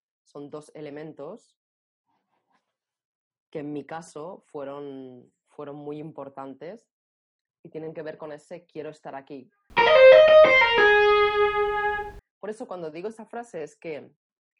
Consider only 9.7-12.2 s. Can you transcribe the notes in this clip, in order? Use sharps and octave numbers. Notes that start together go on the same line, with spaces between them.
A#4
D#5
C5
D#5
D#5
C5
A#4
G#4